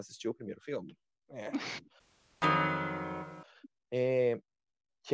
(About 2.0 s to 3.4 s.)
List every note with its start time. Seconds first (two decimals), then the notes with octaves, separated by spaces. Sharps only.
2.42 F2 D#3 F#3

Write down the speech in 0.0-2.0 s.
assistiu o primeiro filme? É.